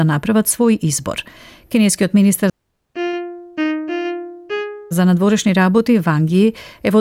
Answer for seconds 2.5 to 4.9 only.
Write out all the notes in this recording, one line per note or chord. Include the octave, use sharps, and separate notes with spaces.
F4
D#4
F4
G#4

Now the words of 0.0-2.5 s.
направат свој избор. Кинескиот министер